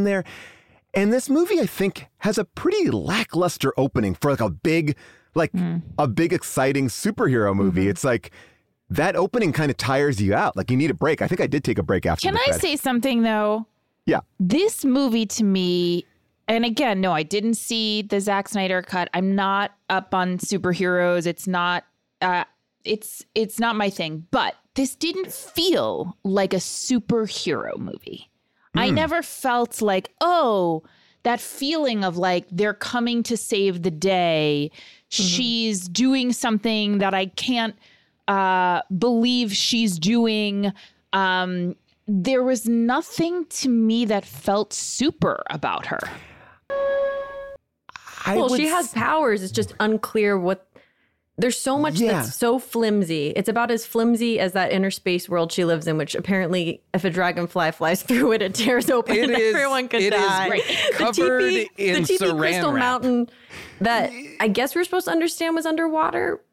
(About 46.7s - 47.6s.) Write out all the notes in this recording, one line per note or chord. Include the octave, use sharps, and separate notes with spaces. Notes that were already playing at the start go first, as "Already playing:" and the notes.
Already playing: C#5